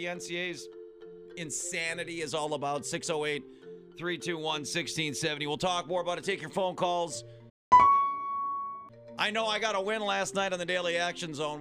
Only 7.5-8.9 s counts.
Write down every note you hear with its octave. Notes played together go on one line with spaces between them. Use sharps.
B5
C#6